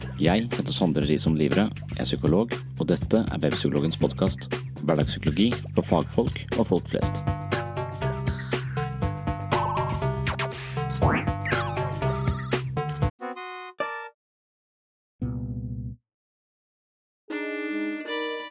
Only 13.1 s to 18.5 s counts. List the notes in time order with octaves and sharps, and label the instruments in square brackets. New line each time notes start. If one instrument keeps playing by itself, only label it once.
[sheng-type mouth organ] B3 C4 F#4
F#4 C6 D#6
[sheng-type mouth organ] A#4 A5 [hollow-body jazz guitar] D5
[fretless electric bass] C2 A#2 B3
[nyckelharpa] D4 [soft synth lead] D#4 [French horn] G#4
[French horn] G#3
[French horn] A#4 [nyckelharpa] D5 B5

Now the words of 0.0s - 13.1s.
Jeg heter Sondre Risom Livre, er psykolog, og dette er Webpsykologens podkast. Hverdagspsykologi for fagfolk og folk flest.